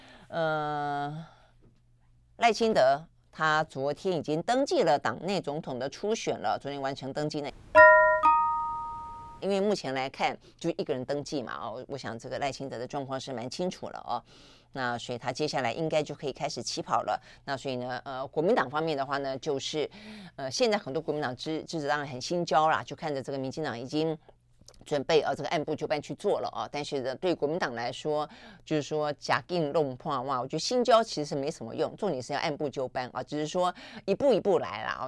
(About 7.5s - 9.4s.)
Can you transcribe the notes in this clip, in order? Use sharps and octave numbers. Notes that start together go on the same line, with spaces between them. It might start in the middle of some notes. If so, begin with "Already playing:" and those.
D#5 B5 F6 A#6
A#5 D#6